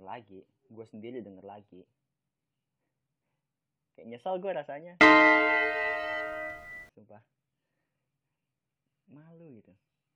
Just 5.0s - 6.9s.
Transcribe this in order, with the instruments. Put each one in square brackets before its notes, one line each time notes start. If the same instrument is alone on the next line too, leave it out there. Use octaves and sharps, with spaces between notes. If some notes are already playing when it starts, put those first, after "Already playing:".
[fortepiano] D#4 [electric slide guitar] A4 [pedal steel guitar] F5 C6 [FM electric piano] B6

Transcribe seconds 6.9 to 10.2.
sumpah. Malu gitu.